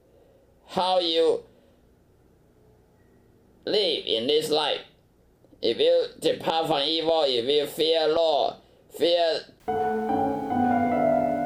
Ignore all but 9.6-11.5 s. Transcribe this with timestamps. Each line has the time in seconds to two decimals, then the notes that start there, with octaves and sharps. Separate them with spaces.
9.68 A3 F#5
10.09 C#4 G5
10.50 B3 F#5
10.71 F5
10.91 D4 E5
11.12 F5